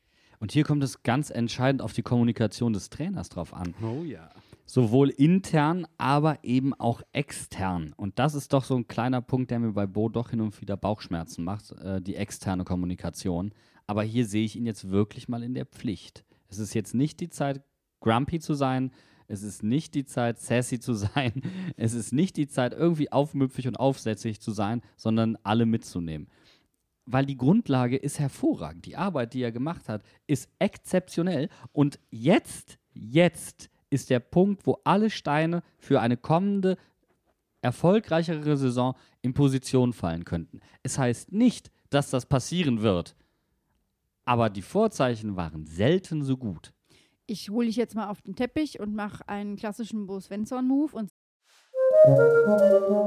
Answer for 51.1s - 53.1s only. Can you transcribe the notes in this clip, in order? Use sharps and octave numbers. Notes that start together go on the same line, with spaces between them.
C5
D#5
C#3
A#4
A#4
G#3
D5
G4
G#3